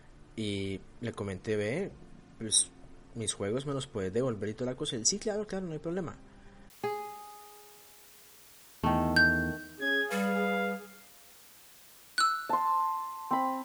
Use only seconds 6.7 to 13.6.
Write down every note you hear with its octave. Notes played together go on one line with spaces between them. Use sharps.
G#4
E2 D#3 A3
G6
C#4 G#4 G#6
G3 B4 F5
E6 F#6
A5 C6
C4 B5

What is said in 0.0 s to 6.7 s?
Y le comenté, ve, pues mis juegos me los puedes devolver y toda la cosa. Él, sí, claro, claro, no hay problema.